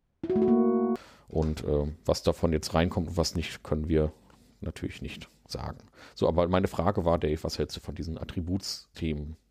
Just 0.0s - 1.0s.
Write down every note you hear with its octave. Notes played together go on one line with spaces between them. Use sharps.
E4
F#4
A3
F#4
A#3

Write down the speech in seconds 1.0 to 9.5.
Und äh, was davon jetzt reinkommt und was nicht, können wir natürlich nicht sagen. So, aber meine Frage war, Dave, was hältst du von diesen Attributsthemen?